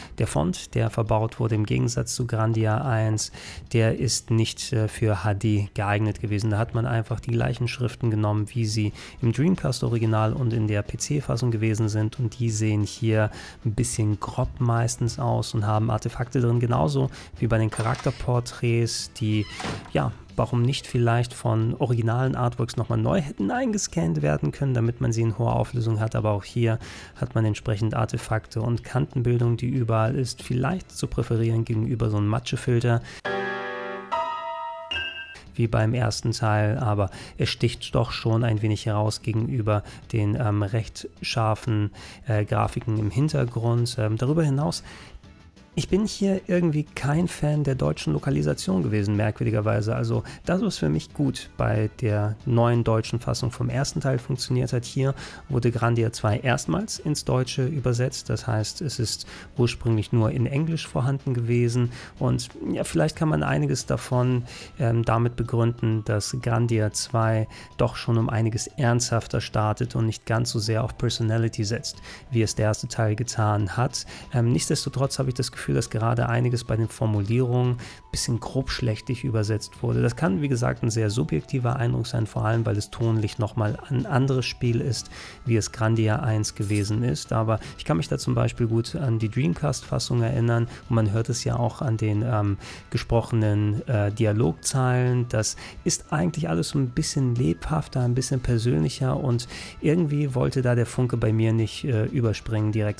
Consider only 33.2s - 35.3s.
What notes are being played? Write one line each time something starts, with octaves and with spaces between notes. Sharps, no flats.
B2 G3 G4 G#6
E5 A#5 B5 D#6
G6 E7 F7